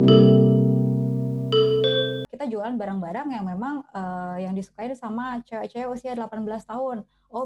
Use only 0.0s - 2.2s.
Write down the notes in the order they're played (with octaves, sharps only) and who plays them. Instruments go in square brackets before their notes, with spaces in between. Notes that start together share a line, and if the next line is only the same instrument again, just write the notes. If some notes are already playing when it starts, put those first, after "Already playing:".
Already playing: [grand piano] C3 G3 A#3 E4 A#4
[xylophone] A4
A4
C5